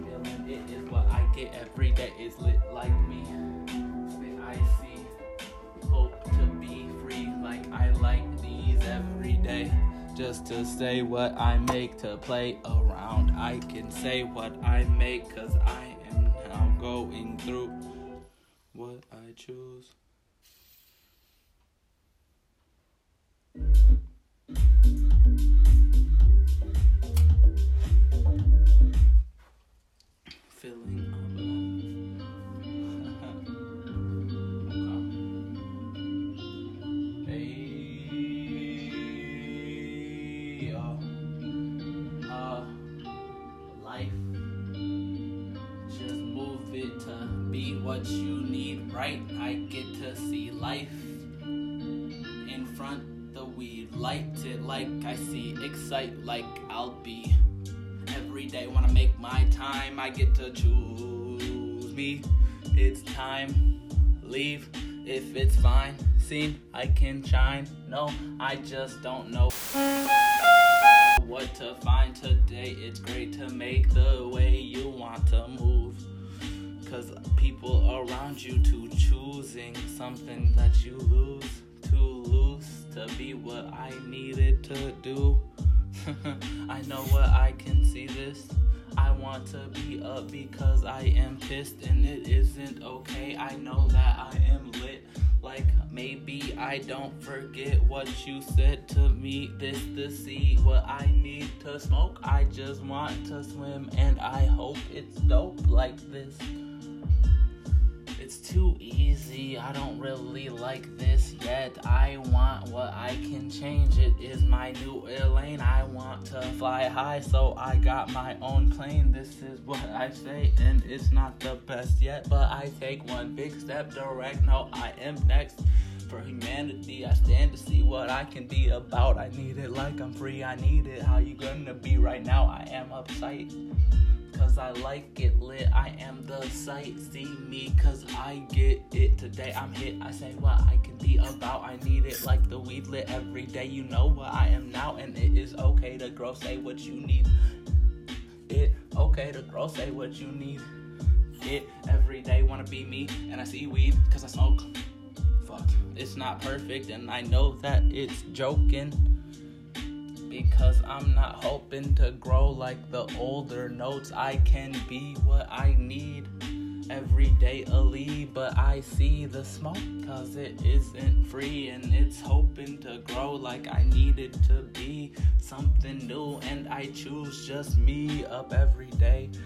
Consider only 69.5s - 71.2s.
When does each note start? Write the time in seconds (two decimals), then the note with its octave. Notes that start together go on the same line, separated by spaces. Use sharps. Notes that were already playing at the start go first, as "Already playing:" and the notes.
69.74 C#4
70.08 G#5
70.42 F5
70.83 G#5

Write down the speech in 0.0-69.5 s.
feeling. It is what I get every day. It's lit like me. I see hope to be free, like I like these every day. Just to say what I make to play around. I can say what I make cause I am now going through what I choose. Light it like I see, excite like I'll be. Every day wanna make my time, I get to choose me. It's time, leave if it's fine. See, I can shine. No, I just don't know